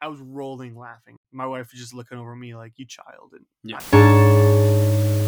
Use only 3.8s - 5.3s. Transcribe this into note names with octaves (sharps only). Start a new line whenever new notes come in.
G#2 D4 C#5 A5